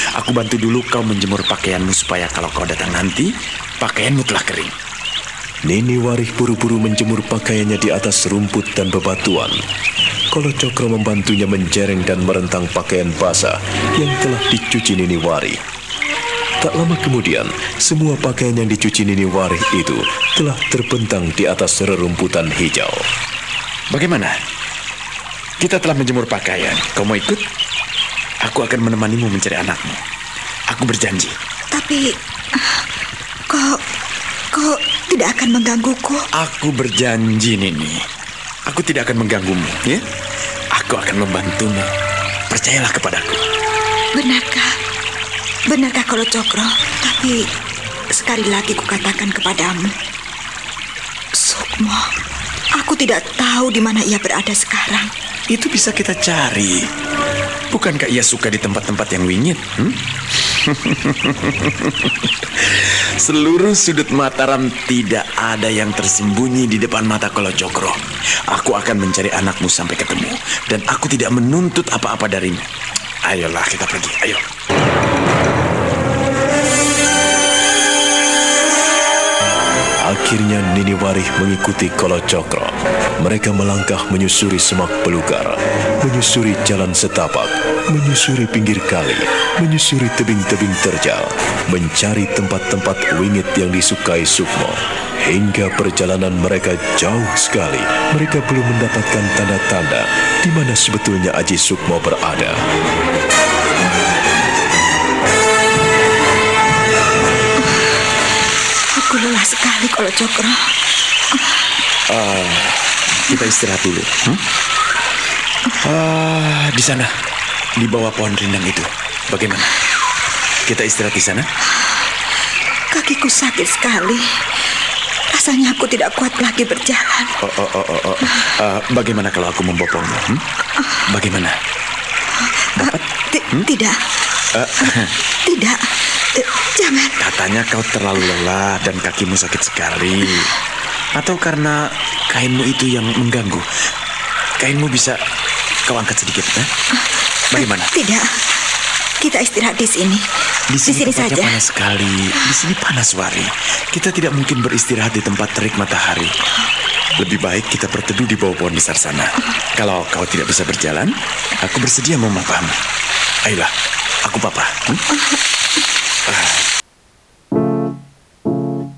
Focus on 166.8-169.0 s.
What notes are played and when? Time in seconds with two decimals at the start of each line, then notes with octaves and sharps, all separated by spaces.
167.52 C#3 F3 A3
168.45 C#3 F3 A3